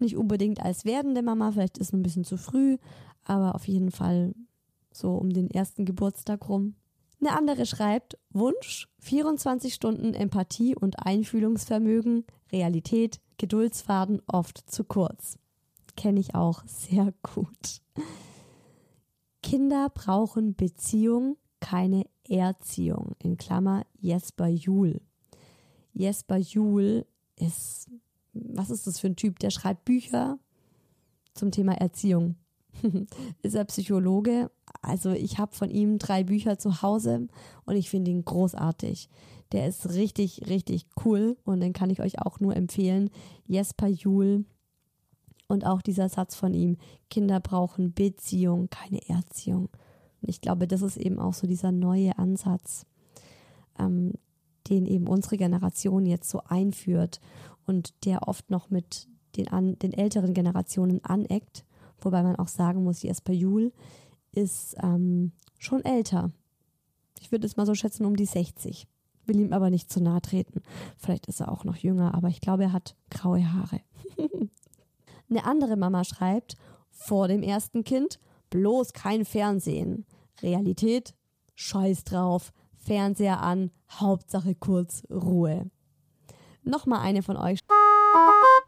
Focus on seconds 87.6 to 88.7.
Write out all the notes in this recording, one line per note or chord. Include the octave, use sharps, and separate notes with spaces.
G#4
E4
G#4
C5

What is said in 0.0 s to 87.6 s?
nicht unbedingt als werdende Mama, vielleicht ist es ein bisschen zu früh, aber auf jeden Fall so um den ersten Geburtstag rum. Eine andere schreibt, Wunsch, 24 Stunden Empathie und Einfühlungsvermögen, Realität, Geduldsfaden oft zu kurz. Kenne ich auch sehr gut. Kinder brauchen Beziehung, keine Erziehung. In Klammer Jesper Juhl. Jesper Juhl ist, was ist das für ein Typ? Der schreibt Bücher zum Thema Erziehung. ist er Psychologe. Also ich habe von ihm drei Bücher zu Hause und ich finde ihn großartig. Der ist richtig, richtig cool und den kann ich euch auch nur empfehlen. Jesper Juhl und auch dieser Satz von ihm, Kinder brauchen Beziehung, keine Erziehung. Und ich glaube, das ist eben auch so dieser neue Ansatz, ähm, den eben unsere Generation jetzt so einführt und der oft noch mit den, an, den älteren Generationen aneckt Wobei man auch sagen muss, die Espayul ist ähm, schon älter. Ich würde es mal so schätzen um die 60. Will ihm aber nicht zu nahe treten. Vielleicht ist er auch noch jünger, aber ich glaube, er hat graue Haare. Eine andere Mama schreibt, vor dem ersten Kind bloß kein Fernsehen. Realität, scheiß drauf, Fernseher an, Hauptsache kurz Ruhe. Nochmal eine von euch